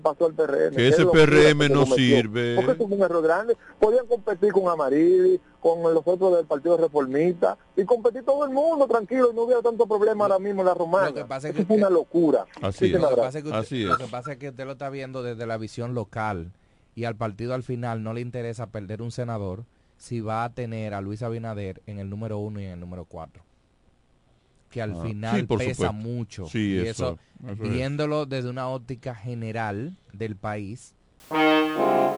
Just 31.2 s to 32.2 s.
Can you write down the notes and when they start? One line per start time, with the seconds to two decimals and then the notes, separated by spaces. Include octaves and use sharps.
31.32 D#3
31.76 D3 G3 G#3 C4 E4 F4